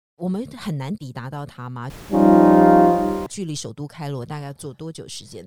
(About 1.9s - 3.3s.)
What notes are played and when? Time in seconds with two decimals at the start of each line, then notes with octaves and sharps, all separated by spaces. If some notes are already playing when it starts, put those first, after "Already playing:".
2.12 F3 G3 C#4 D#4 F4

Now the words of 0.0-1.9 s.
我们很难抵达到它吗？